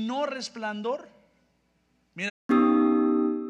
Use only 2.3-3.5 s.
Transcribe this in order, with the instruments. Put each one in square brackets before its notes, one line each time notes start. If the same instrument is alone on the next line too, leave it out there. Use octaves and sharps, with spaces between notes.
[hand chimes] B3 C#4 D#4 G4 D#6 E6